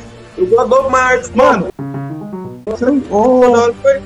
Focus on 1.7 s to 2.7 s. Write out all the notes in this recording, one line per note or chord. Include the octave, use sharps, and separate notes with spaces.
C#3
C#3
D#3
G#3
F#3
B2